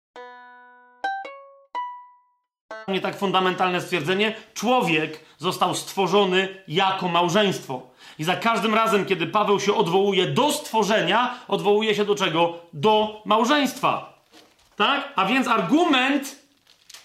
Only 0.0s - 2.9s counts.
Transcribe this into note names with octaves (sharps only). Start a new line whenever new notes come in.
B3
G5
C#5
B5
A3